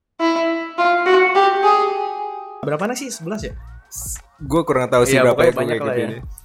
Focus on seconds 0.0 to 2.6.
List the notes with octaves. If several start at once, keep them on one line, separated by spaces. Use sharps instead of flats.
E4
F4
F#4
G4
G#4